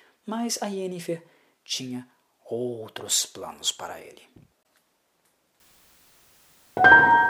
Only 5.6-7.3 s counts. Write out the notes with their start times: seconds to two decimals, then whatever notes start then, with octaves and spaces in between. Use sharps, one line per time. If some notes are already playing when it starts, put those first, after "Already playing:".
6.77 F#5
6.84 G6
6.92 A#5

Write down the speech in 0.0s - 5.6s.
Mas a Yennefer tinha outros planos para ele.